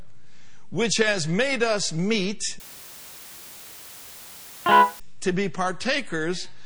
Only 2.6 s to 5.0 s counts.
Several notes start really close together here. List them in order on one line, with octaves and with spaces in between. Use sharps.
F4 G#3 B4